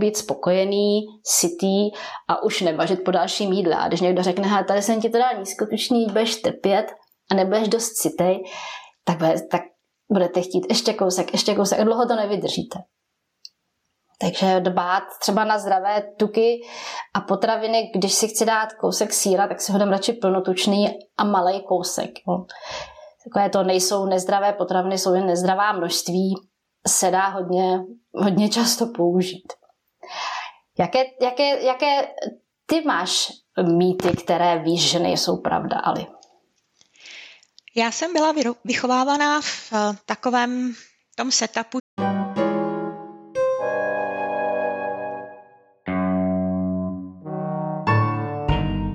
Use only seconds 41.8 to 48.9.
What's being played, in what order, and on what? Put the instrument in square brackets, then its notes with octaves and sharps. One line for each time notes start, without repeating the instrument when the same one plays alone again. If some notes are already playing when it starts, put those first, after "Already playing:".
[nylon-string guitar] G3 F#4 B4 D#5 G5
E3 G#3 F4 C#5 D5
[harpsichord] C5
[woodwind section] G2 B2 G#5
[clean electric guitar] F#2
[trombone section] D#3 F#3
[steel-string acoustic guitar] A2 [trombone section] D3 [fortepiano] A5 C#6
[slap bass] G1 B2 D#3 [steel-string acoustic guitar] A#5